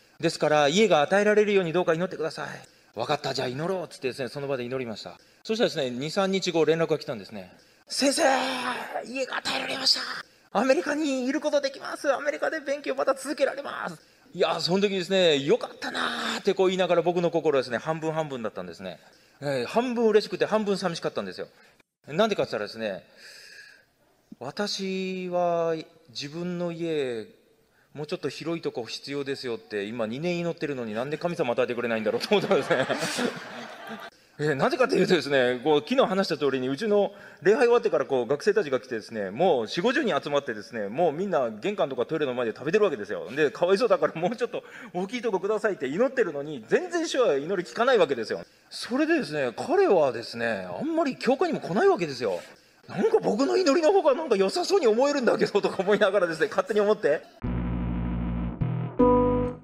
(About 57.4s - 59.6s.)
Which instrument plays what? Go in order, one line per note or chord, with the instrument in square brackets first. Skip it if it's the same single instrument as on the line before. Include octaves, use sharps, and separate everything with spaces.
[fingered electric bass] A#1 B2
B2 E3
[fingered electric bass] G#1 D4 [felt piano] B3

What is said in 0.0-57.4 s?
ですから家が与えられるようにどうか祈ってください。分かった、じゃあ祈ろうっつってですね、その場で祈りました。そしたらですね、2、3日後連絡が来たんですね。先生家が与えられましたアメリカにいることできますアメリカで勉強また続けられますいやその時ですね、よかったなーってこう言いながら僕の心はですね、半分半分だったんですね。えー、半分嬉しくて半分寂しかったんですよ。なんでかって言ったらですね、私は自分の家、もうちょっと広いとこ必要ですよって、今2年祈ってるのになんで神様与えてくれないんだろうと思ったんですね。えー、なぜかというとですね、こう、昨日話した通りに、うちの礼拝終わってからこう、学生たちが来てですね、もう4、50人集まってですね、もうみんな玄関とかトイレの前で食べてるわけですよ。で、かわいそうだからもうちょっと大きいとこくださいって祈ってるのに、全然主は祈り聞かないわけですよ。それでですね、彼はですね、あんまり教会にも来ないわけですよ。なんか僕の祈りの方がなんか良さそうに思えるんだけど、とか思いながらですね、勝手に思って。